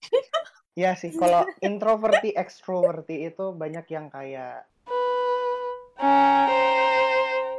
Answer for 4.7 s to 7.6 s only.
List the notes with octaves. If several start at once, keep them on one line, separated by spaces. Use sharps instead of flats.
B4
C#4 G5 A#5
C5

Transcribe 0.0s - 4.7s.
Iya sih, kalau introverti, extroverti itu banyak yang kayak